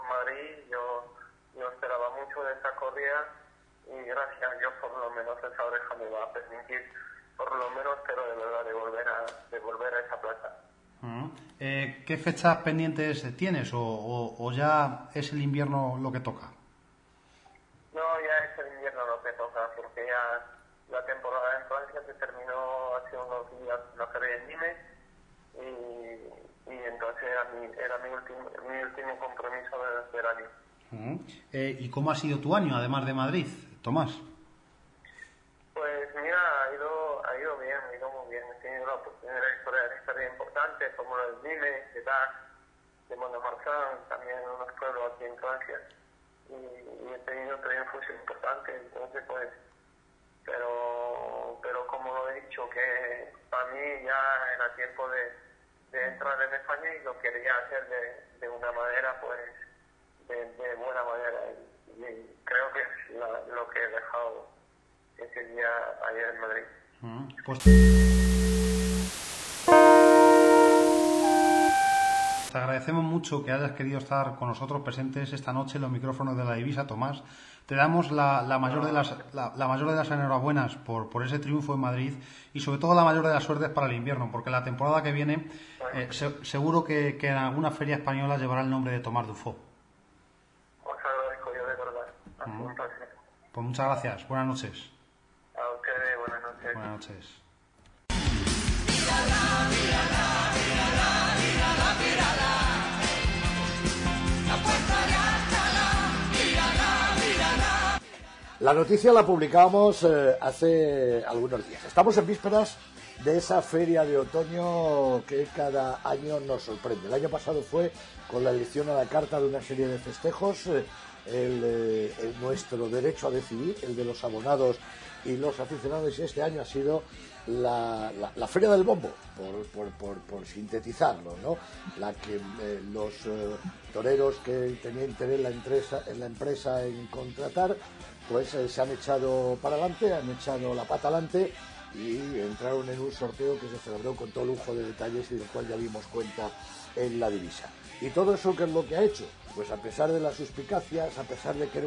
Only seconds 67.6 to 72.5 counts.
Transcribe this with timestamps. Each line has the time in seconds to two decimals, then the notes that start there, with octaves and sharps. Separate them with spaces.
67.65 B1 F#3 A4 A#6
69.68 D#4 F4 A#4
71.25 G5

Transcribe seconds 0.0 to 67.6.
Madrid. Yo, yo esperaba mucho de esa corrida y gracias a Dios por lo menos esa oreja me va a permitir, por lo menos, pero de verdad, de volver a, de volver a esa plaza. Eh, ¿Qué fechas pendientes tienes o, o, ya es el invierno lo que toca? No, ya es el invierno lo que toca, porque ya la temporada en Francia se terminó hace unos días la feria de Nîmes y, y, entonces era mi, era mi, último, mi último compromiso del, año. eh, ¿Y cómo ha sido tu año, además de Madrid, Tomás? Pues mira, ha ido, ha ido bien, ha ido muy bien. He tenido la oportunidad de historias importantes como el Nîmes, de DAC, de Monomarsan, también unos pueblos aquí en Francia, y, he tenido triunfos importantes, entonces pues, pero, pero como lo he dicho, que para mí ya era tiempo de, entrar en España y lo quería hacer de, de una manera, pues, de, buena manera, y, creo que es lo que he dejado ese día ayer en Madrid. Pues